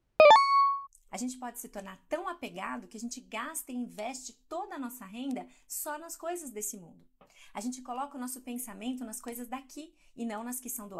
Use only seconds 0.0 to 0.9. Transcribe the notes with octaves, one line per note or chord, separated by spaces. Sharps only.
D#5
D5
A5
C#6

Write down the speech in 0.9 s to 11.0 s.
A gente pode se tornar tão apegado que a gente gasta e investe toda a nossa renda só nas coisas desse mundo. A gente coloca o nosso pensamento nas coisas daqui e não nas que são do